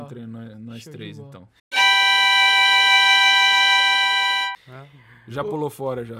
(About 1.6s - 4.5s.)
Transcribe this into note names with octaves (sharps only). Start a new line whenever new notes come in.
G5 B5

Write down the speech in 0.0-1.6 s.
um treino nós, Show três, então.